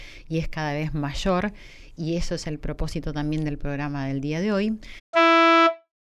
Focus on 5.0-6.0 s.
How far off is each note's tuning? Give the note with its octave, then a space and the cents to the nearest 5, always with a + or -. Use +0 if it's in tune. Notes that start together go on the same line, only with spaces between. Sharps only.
E4 +10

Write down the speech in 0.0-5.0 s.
y es cada vez mayor y eso es el propósito también del programa del día de hoy.